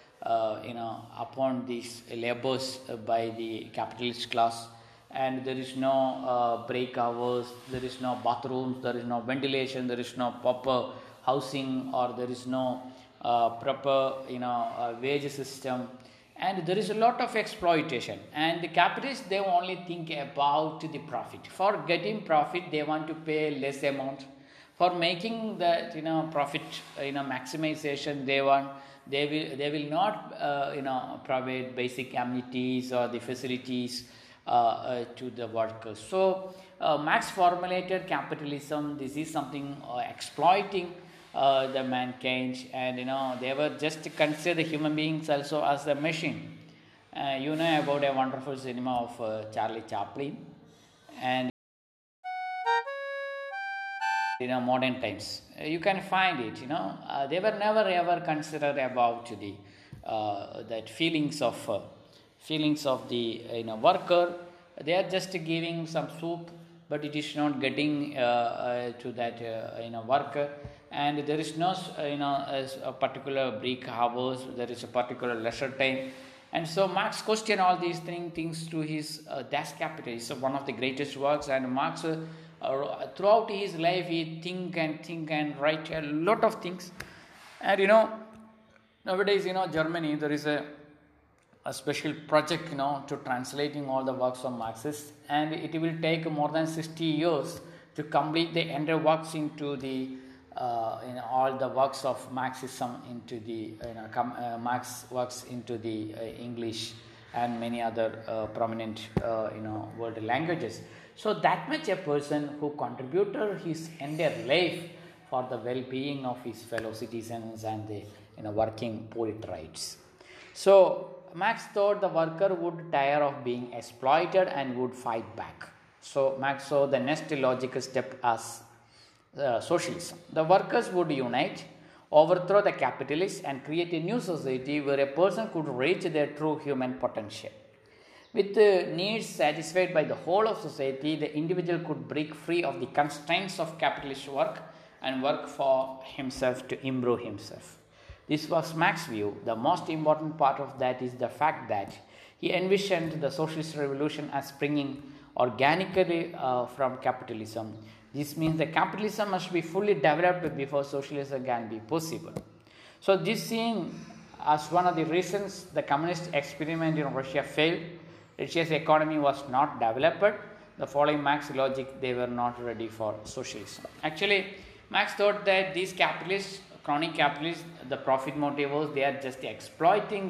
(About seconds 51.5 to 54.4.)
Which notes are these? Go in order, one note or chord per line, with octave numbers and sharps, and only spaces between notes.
F#5
A#4 G5 A#5
C#5
G5
G5 A5 F#6